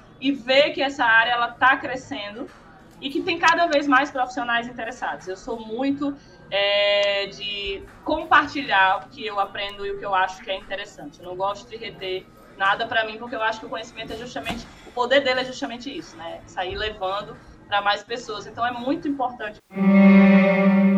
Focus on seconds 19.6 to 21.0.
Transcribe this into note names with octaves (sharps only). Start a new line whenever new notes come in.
F#3 G3